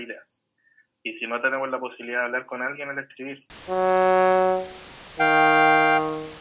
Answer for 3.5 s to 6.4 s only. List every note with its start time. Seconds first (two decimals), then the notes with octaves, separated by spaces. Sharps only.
3.70 F#3
5.19 D#3 F5 G5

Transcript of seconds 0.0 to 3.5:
ideas. Y si no tenemos la posibilidad de hablar con alguien, el escribir.